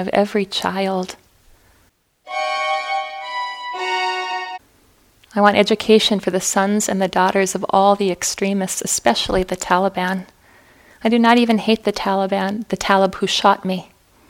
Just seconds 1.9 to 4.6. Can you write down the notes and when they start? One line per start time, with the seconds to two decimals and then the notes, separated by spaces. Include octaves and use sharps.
2.30 D#5 F#5 G5 C#6
3.23 B5
3.74 F#4 F#5 A#5